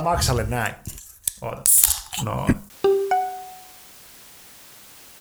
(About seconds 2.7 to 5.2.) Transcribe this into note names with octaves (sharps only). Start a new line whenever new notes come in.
G4
F#5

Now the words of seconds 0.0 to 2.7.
Maksalle näin. Oota. No,